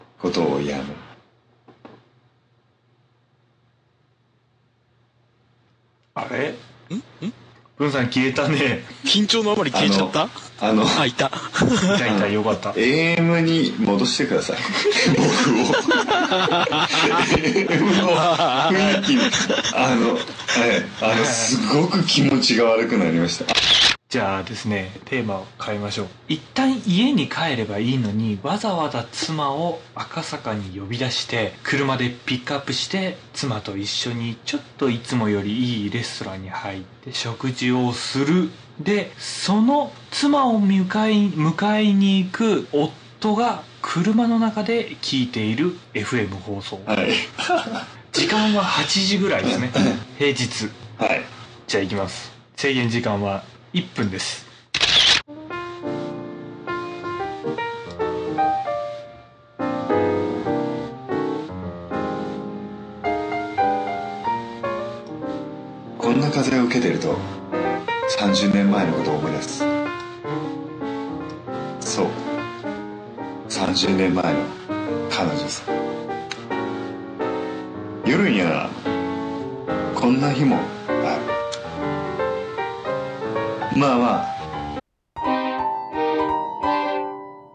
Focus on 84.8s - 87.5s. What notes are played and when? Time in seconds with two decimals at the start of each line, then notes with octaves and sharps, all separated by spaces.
85.16 A#5
85.24 C4 D#4 G4 B5
85.58 A5
85.93 D#4 G4 A#4 A#5
86.19 B5
86.29 A#5
86.63 D4 G4 C5 B5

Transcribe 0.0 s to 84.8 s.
ことをやめあれ？ん？文さん消えたね。緊張のあまり消えちゃった？あのあ、いた。いたいたよかった。AM に戻してください。僕を。AM の 雰囲気。にあのはい。あのすごく気持ちが悪くなりましたじゃあですね、テーマを変えましょう。一旦家に帰ればいいのに、わざわざ妻を赤坂に呼び出して、車でピックアップして、妻と一緒にちょっといつもよりいいレストランに入って食事をする。で、その妻を迎え、迎えに行く夫が車の中で聞いている FM 放送。はい 時間は8時ぐらいですね。平日。はいじゃあ行きます。制限時間は1分です。こんな風を受けてると 30年前のことを思い出す。そう。30年前の 彼女さ夜にはこんな日もまあまあ